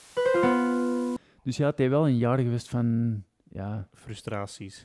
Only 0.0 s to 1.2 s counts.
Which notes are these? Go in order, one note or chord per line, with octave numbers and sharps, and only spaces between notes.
B4
C5
F4
B3